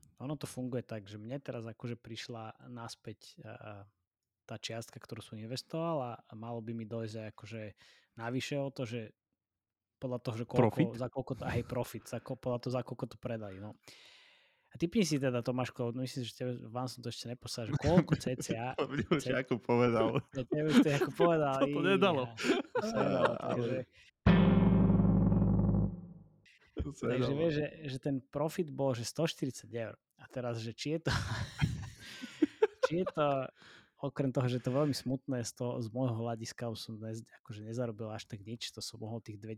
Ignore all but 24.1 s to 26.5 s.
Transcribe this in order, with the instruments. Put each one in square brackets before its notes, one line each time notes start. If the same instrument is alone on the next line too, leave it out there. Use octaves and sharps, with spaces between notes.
[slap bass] G#1 F3 G3